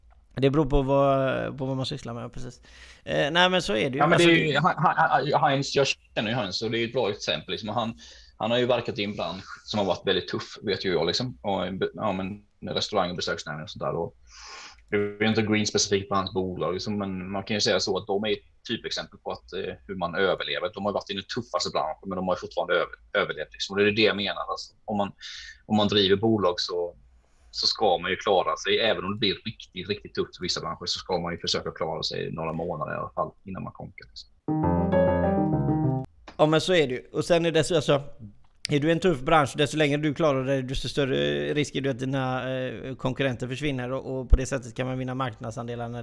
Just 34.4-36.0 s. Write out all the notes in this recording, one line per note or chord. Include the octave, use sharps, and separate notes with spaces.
D#3
F2
G3
F2 C#5
F2
G3
D#3
C#2
D#3
C3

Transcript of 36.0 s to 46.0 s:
Ja men så är det ju. Och sen är det så alltså, är du en tuff bransch, desto längre du klarar dig, desto större risk är det att dina eh, konkurrenter försvinner och, och, på det sättet kan man vinna marknadsandelar när